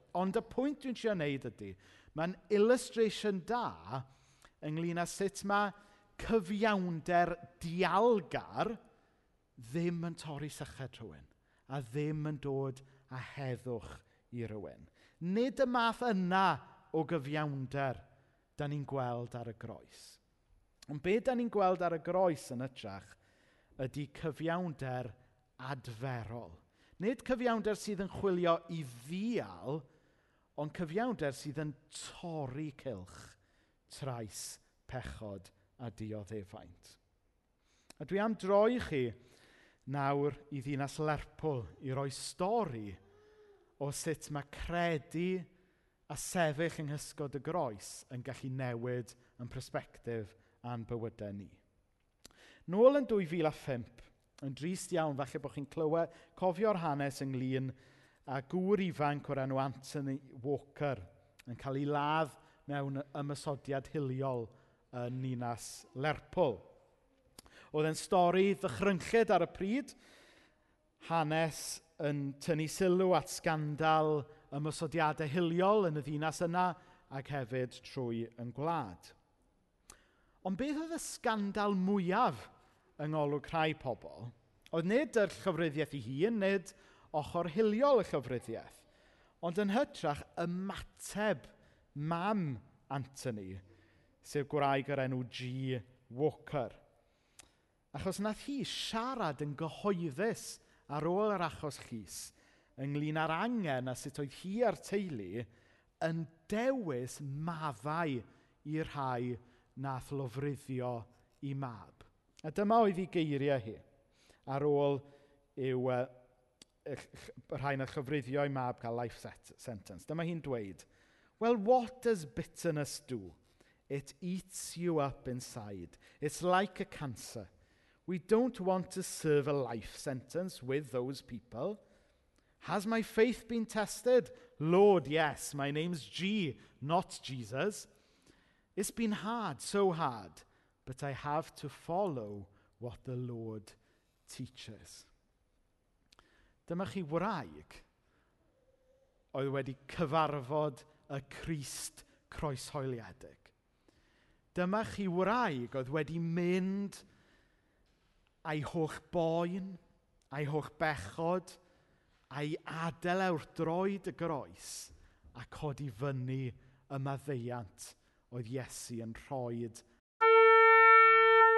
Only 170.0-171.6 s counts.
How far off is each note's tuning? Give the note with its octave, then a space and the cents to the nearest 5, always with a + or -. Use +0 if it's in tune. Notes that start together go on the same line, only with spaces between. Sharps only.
A4 +40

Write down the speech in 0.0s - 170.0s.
Ond y pwynt dwi'n siarad wneud ydy, mae'n illustration da ynglyn â sut mae cyfiawnder dialgar ddim yn torri syched rhywun a ddim yn dod â heddwch i rhywun. Nid y math yna o gyfiawnder da ni'n gweld ar y groes. Ond be da ni'n gweld ar y groes yn ytrach ydy cyfiawnder adferol. Nid cyfiawnder sydd yn chwilio i ddial, ond cyfiawnder sydd yn torri cilch trais, pechod a dioddefaint. A dwi am droi chi nawr i ddinas Lerpwl i roi stori o sut mae credu a sefyll yng nghysgod y groes yn gallu newid yn prospectif a'n bywydau ni. Nôl yn 2005, yn drist iawn falle bod chi'n clywed, cofio'r hanes ynglyn a gŵr ifanc o'r enw Anthony Walker yn cael ei ladd mewn ymysodiad hiliol yn ninas Lerpwl. Oedd e'n stori ddychrynllyd ar y pryd, hanes yn tynnu sylw at sgandal ymysodiadau hiliol yn y ddinas yna ac hefyd trwy yn gwlad. Ond beth oedd y sgandal mwyaf yng ngolwg rhai pobl? Oedd nid yr llyfryddiaeth ei hun, nid ochr hiliol y llyfryddiaeth, ond yn hytrach ymateb mam Anthony, sef gwraig yr enw G. Walker. Achos nath hi siarad yn gyhoeddus ar ôl yr achos llys ynglyn â'r angen a sut oedd hi a'r teulu yn dewis maddau i rhai nath lofruddio i mab. A dyma oedd ei geiriau hi ar ôl i'w uh, rhain a chyfruddio i mab cael life set, sentence. Dyma hi'n dweud, Well, what does bitterness do? It eats you up inside. It's like a cancer. We don't want to serve a life sentence with those people. Has my faith been tested? Lord, yes. My name's G, not Jesus. It's been hard, so hard, but I have to follow what the Lord teaches. Dyma chi wraig oedd wedi cyfarfod y Crist croeshoeliedig. Dyma chi wraig oedd wedi mynd a'i holl boen, a'i holl bechod, a'i adael awr droed y groes a codi fyny y maddeiant oedd Iesu yn rhoed